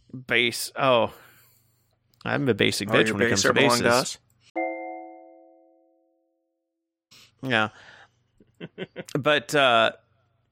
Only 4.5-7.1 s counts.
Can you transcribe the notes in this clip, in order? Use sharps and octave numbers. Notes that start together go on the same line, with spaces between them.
E4 C5 E5 F#5 C7